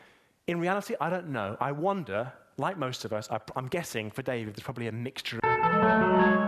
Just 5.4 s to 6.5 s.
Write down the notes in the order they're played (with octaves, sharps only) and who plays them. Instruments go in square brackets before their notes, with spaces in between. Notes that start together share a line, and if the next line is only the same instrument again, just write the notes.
[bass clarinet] B2 [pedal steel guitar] A4
[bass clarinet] E3 [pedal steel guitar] A4
[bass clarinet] G#3
[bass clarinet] F#3 [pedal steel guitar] A3
[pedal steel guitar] F#3
[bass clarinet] G#3
[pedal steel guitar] C#5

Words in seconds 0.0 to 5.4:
In reality, I don't know. I wonder, like most of us, I, am guessing for David, there's probably a mixture